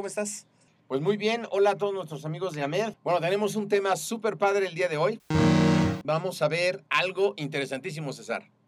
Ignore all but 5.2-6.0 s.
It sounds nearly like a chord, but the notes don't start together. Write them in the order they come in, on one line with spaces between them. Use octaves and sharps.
D#3 F#2 A#2